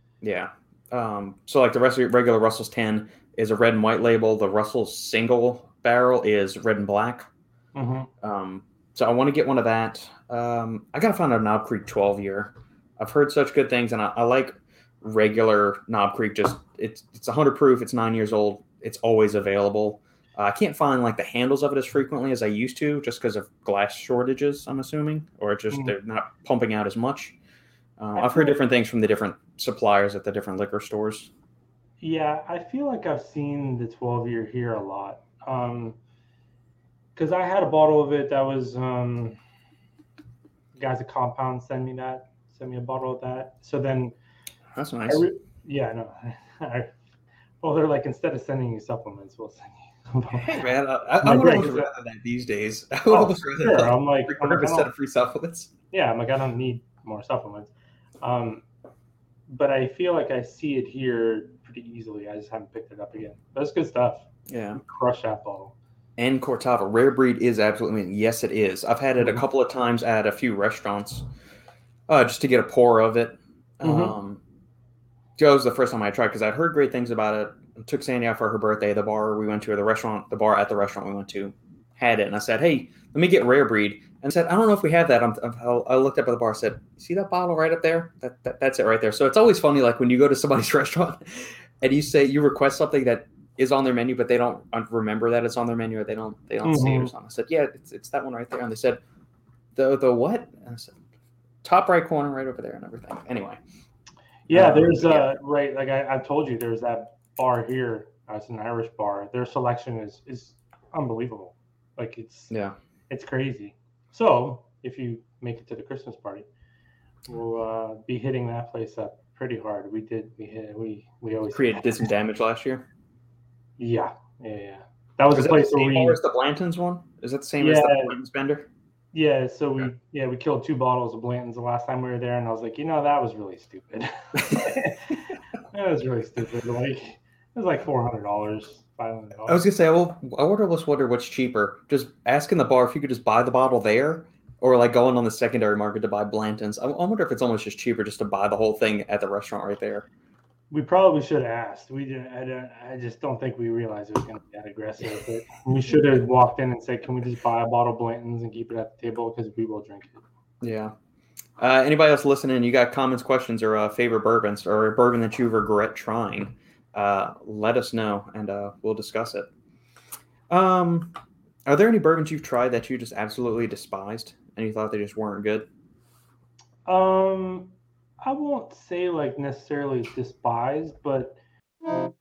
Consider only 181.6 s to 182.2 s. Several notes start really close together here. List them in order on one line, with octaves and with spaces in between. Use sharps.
E4 D#4 F3 C3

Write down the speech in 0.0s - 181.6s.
Yeah. Um, so like the rest of regular Russell's 10, is a red and white label. The Russell's single barrel is red and black. Mm-hmm. Um, so I want to get one of that. Um, I gotta find a Knob Creek 12 year. I've heard such good things, and I, I like regular Knob Creek. Just it's it's 100 proof. It's nine years old. It's always available. Uh, I can't find like the handles of it as frequently as I used to, just because of glass shortages. I'm assuming, or just mm-hmm. they're not pumping out as much. Uh, I've heard different things from the different suppliers at the different liquor stores. Yeah, I feel like I've seen the 12 year here a lot. Um, because I had a bottle of it that was um, guys at Compound send me that, send me a bottle of that. So then that's nice. Re- yeah, no. I, well, they're like instead of sending you supplements, we'll send you. hey man, I, I, I would almost rather that these days. I would oh, almost rather sure. I'm like I'm, instead of free supplements. Yeah, I'm like I don't need more supplements. Um, but I feel like I see it here pretty easily. I just haven't picked it up again. That's good stuff. Yeah. Crush that bottle. And Cortava. Rare breed is absolutely, I mean, yes, it is. I've had it a mm-hmm. couple of times at a few restaurants uh, just to get a pour of it. Mm-hmm. Um, Joe's the first time I tried because I'd heard great things about it. I took Sandy out for her birthday. The bar we went to, or the restaurant, the bar at the restaurant we went to, had it. And I said, hey, let me get rare breed. And I said, I don't know if we have that. I'm, i looked up at the bar, said, see that bottle right up there? That, that, That's it right there. So it's always funny, like when you go to somebody's restaurant and you say you request something that is on their menu, but they don't remember that it's on their menu, or they don't they don't mm-hmm. see it or mm-hmm. something. I said, yeah, it's, it's that one right there, and they said, the the what? And I said, top right corner, right over there, and everything. Anyway. Yeah, Um, there's yeah. uh right like I, I've told you there's that bar here. Uh, it's an Irish bar. Their selection is is unbelievable. Like it's Yeah. it's crazy. So if you make it to the Christmas party, we'll uh, be hitting that place up pretty hard. We did we hit we we always Created did some damage last year. Yeah, yeah, yeah. That was Is the place where same we as the Blanton's one? Is that the same as the Blanton's bender? yeah. So we Okay. yeah we killed two bottles of Blanton's the last time we were there, and I was like, you know, that was really stupid. that was really stupid. Like it was like four hundred dollars, five hundred I was gonna say, well, I would almost wonder what's cheaper. Just asking the bar if you could just buy the bottle there, or like going on the secondary market to buy Blanton's. I, I wonder if it's almost just cheaper just to buy the whole thing at the restaurant right there. We probably should have asked. We didn't. I, don't, I just don't think we realized it was going to be that aggressive. But we should have walked in and said, "Can we just buy a bottle of Blanton's and keep it at the table because we will drink it." Yeah. Uh, anybody else listening? You got comments, questions, or uh, favorite bourbons, or a bourbon that you regret trying? Uh, let us know, and uh, we'll discuss it. Um, are there any bourbons you've tried that you just absolutely despised, and you thought they just weren't good? Um, I won't say like necessarily despised, but